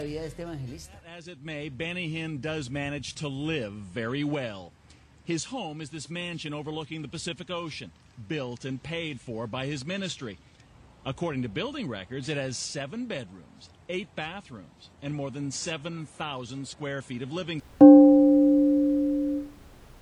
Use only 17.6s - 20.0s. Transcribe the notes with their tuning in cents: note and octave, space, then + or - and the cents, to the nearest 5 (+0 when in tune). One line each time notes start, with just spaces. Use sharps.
D4 -20 C5 +15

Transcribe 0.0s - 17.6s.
vida de este evangelista. Benny Hinn does manage to live very. His home is this mansion overlooking the Pacific Ocean, built and paid for by his ministry. According to building records, it has seven bedrooms, eight bathrooms, and more than 7,000 square feet of living